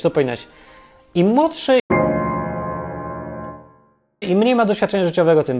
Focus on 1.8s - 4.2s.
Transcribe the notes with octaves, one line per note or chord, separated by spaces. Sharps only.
E1 D2 F3 C#4 D#5 C7